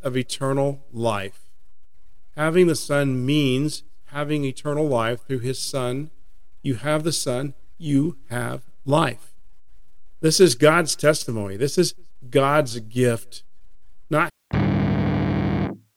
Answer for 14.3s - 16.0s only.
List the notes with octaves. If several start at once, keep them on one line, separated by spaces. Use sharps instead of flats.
D1 G2